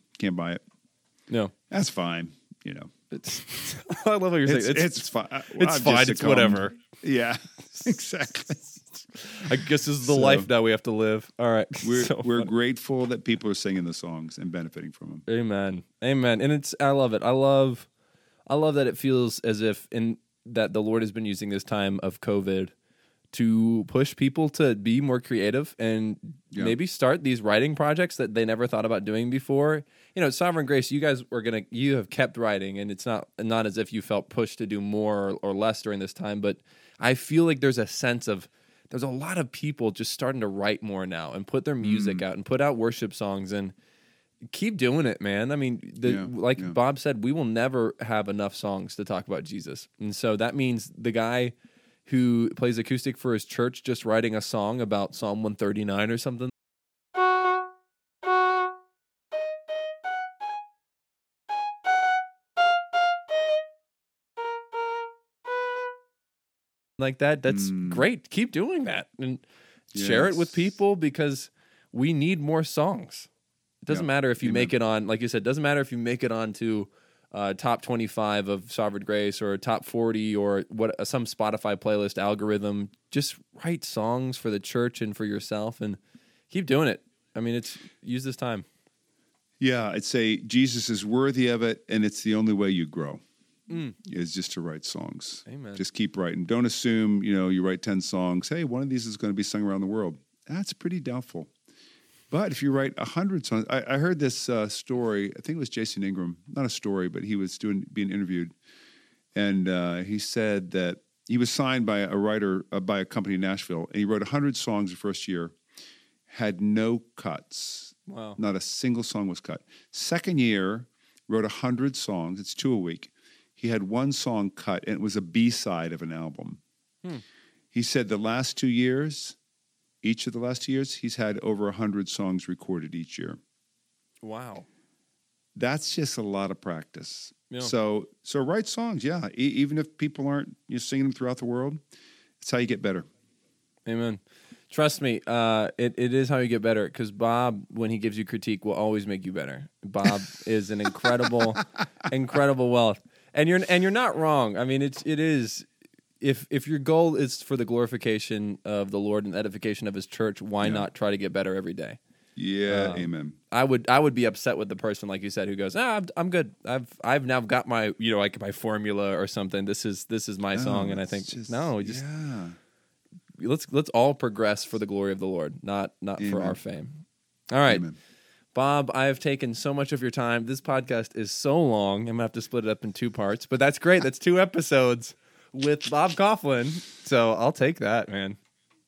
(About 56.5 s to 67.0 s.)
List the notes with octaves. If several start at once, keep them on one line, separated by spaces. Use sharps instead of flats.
F#4
F#4
D#5
D#5
F#5
G#5
G#5
F#5
F5
F5
D#5
A#4
A#4
B4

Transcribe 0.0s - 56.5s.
Can't buy it. No, That's fine. You know, it's. I love what you're it's, saying. it's, uh, fine. it's fine. It's whatever. Yeah, exactly. I guess this is the So- life that we have to live. All right, We're So we're funny. grateful that people are singing the songs and benefiting from them. Amen. Amen. And it's I love it. I love I love that it feels as if in that the Lord has been using this time of COVID to push people to be more creative and Yeah. maybe start these writing projects that they never thought about doing before. You know, Sovereign Grace, you guys were gonna you have kept writing and it's not not as if you felt pushed to do more or, or less during this time, but I feel like there's a sense of there's a lot of people just starting to write more now and put their music mm. out and put out worship songs and keep doing it, man. I mean, the, Yeah, like yeah. Bob said, we will never have enough songs to talk about Jesus, and so that means the guy who plays acoustic for his church just writing a song about Psalm 139 or something